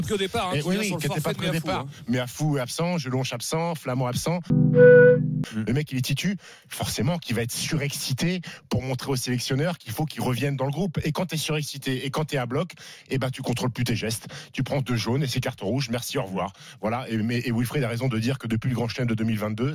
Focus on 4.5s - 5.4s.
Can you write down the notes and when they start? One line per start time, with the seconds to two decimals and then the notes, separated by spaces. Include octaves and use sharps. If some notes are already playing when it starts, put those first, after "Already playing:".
Already playing: C2 C3 D#3 G3 B3
4.74 B4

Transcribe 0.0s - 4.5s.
pris au départ, hein, qui oui, oui, qui était pas pris au départ. hein. Mais à fou absent, Gelonche absent, Flamand absent.